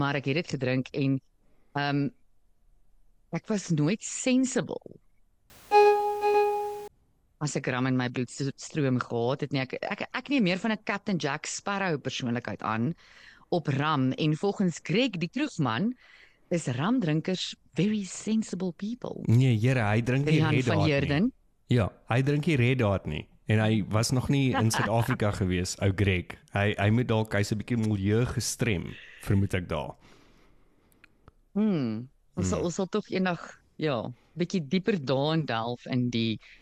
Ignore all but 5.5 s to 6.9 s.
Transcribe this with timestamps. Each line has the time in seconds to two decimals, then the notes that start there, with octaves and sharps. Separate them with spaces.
5.72 G#4
6.22 G#4